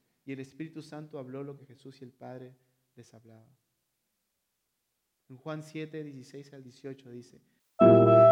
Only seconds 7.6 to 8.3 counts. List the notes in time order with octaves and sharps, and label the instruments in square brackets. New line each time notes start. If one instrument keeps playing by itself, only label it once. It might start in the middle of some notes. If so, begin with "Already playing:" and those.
[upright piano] A#2 G3 A#3 E4 G4 [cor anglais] E5
[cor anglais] E5
E5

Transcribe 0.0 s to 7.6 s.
Y el Espíritu Santo habló lo que Jesús y el Padre les hablaban. En Juan 7, 16 al 18 dice,